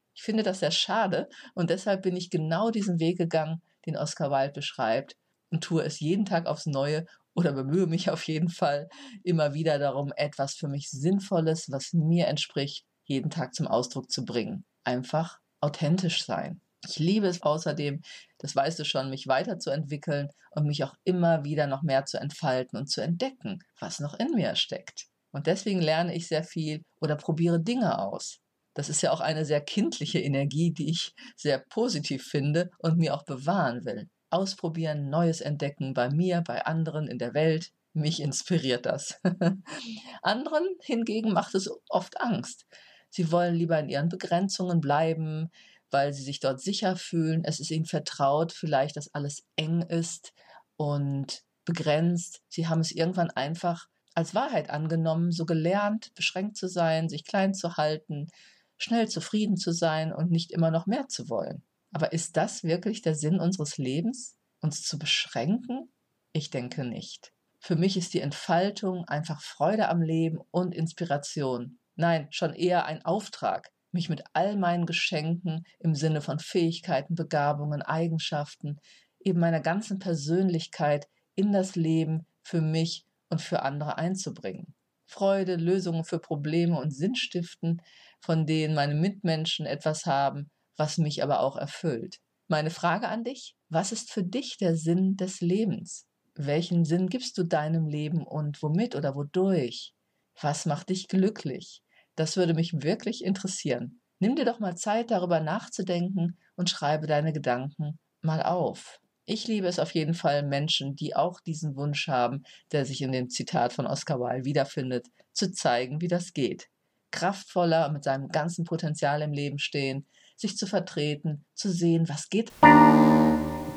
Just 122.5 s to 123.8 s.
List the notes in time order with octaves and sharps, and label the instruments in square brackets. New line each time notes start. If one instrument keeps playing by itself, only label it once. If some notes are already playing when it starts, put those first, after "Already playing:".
[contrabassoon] D#2 [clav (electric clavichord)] D4 A#5